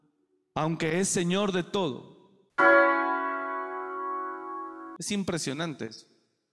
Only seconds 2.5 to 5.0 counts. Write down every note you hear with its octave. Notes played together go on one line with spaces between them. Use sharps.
C#4 E4 F#4 B4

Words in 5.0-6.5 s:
Es impresionante eso.